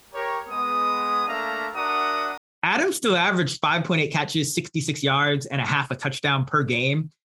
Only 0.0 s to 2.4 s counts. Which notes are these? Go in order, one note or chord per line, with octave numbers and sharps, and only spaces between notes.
G4 A#4 C#5
G#3 B3 D#6
A3 A#3 D4 E5 F5 A#5
D4 F#4 A#4 E5 F#5 D#6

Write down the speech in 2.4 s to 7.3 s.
Adams still averaged 5.8 catches, 66 yards, and a half a touchdown per game.